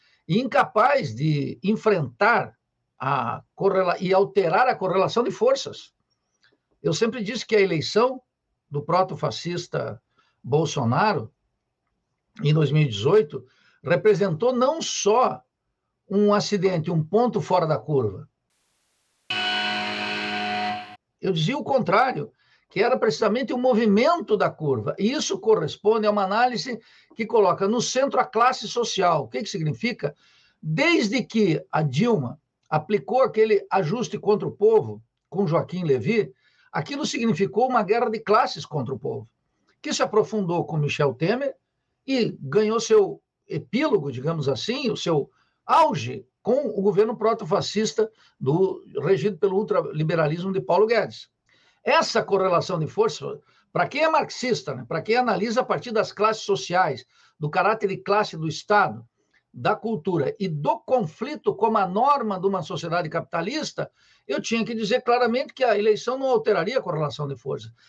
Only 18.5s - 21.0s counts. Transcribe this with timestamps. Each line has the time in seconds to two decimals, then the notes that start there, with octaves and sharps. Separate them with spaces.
19.31 G#2 F#4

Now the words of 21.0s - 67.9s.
Eu dizia o contrário, que era precisamente o movimento da curva. E isso corresponde a uma análise que coloca no centro a classe social. O que, que significa? Desde que a Dilma aplicou aquele ajuste contra o povo, com Joaquim Levy, aquilo significou uma guerra de classes contra o povo, que se aprofundou com Michel Temer e ganhou seu epílogo, digamos assim, o seu auge com o governo proto-fascista do regido pelo ultraliberalismo de Paulo Guedes. Essa correlação de forças, para quem é marxista, né, para quem analisa a partir das classes sociais, do caráter de classe do Estado, da cultura e do conflito como a norma de uma sociedade capitalista, eu tinha que dizer claramente que a eleição não alteraria a correlação de forças.